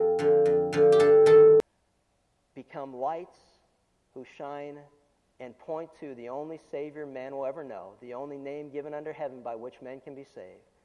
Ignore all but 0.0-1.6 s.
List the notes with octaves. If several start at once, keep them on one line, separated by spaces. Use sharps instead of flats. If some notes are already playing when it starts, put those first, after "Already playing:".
Already playing: F2 G4 A4
D3 F3
F2
D3 F3
G4
G2 A4
D#3 A4